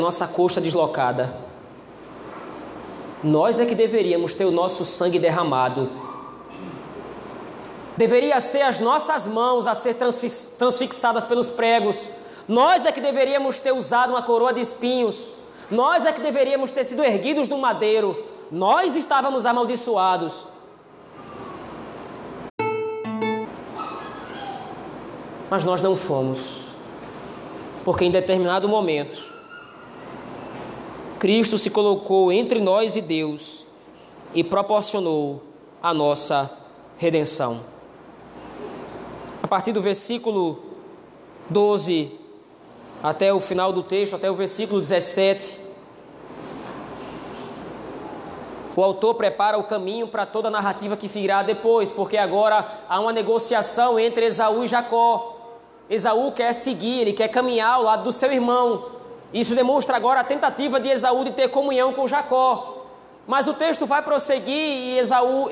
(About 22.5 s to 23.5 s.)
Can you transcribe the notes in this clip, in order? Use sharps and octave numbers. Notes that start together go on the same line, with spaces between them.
A4
A3
A4